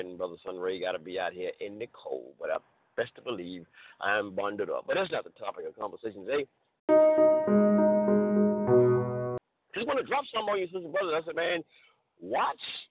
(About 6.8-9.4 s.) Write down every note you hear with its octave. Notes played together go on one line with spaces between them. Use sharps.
D#4
D#4
G#3
D#4
G#3
G#3
B2
B2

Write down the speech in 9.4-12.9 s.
Just want to drop some on you, sisters and brothers. I said, man, watch